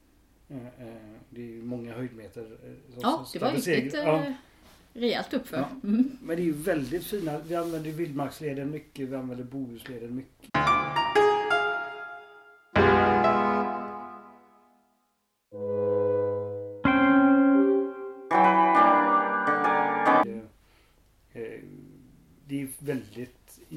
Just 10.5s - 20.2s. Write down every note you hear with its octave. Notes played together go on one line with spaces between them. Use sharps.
D2
D6
A#5
G#4
F5
B1 G3 G#3 B3 F4
E5
G#2 B4
C4 C#4 C5 G5
G4
E3 F#3 G5
B4
G3 A#3 D4
D3
A#4 D5 G#5
D#3 B3 C#4 D6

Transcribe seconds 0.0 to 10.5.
Eh, eh, Det är ju många höjdmeter. eh, som- Ja, det var riktigt Ja. rejält uppför. Ja. Mm. Men det är ju väldigt fina. Vi använder vildmarksleden mycket. Vi använder Bohusleden mycket.